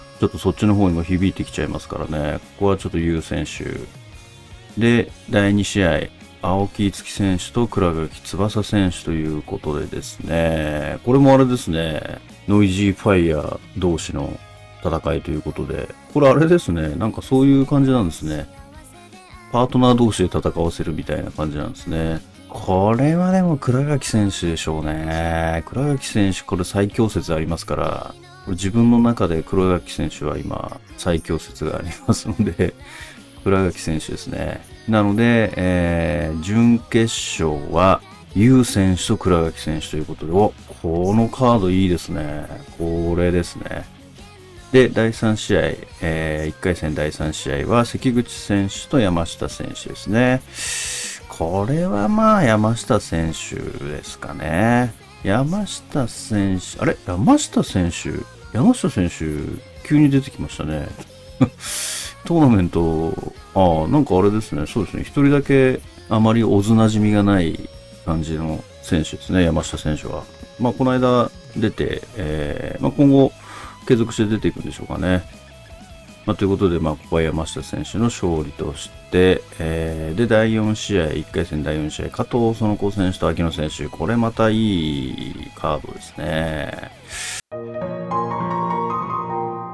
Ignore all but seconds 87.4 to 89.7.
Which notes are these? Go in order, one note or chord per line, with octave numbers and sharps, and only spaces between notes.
A#2 D#5
D#5
F3 C#5
A#2 G#5 C6
A#5 C#6
F3
A#5 C#6
A#2 A#5 C#6
C6 D#6
F3 C#6
C6 D#6
A#2 G5 A#5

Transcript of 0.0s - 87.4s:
ちょっとそっちの方にも響いてきちゃいますからね、ここはちょっとユウ選手。で、第2試合、青木月選手と倉垣翼選手ということでですね、これもあれですね、ノイジーファイヤー同士の 戦いということで、これあれですね、なんかそういう感じなんですね。パートナー同士で戦わせるみたいな感じなんですね。これはでも倉垣選手でしょうね。倉垣選手、これ最強説ありますから、これ自分の中で倉垣選手は今、最強説がありますので、倉垣選手ですね。なので、えー、準決勝は、ユウ選手と倉垣選手ということで、お、このカードいいですね。これですね。で、第3試合、えー、1回戦第3試合は、関口選手と山下選手ですね。これはまあ山下選手ですかね。山下選手、あれ？山下選手、山下選手、急に出てきましたね。トーナメント、ああ、なんかあれですね。そうですね。一人だけあまりおずなじみがない感じの選手ですね。山下選手は。まあ、この間出て、えー、まあ、今後継続して出ていくんでしょうかね。まあ、ということで、まあ、ここは山下選手の勝利として、えー、で、第4試合、1回戦第4試合、加藤園子選手と秋野選手、これまたいいカードですね。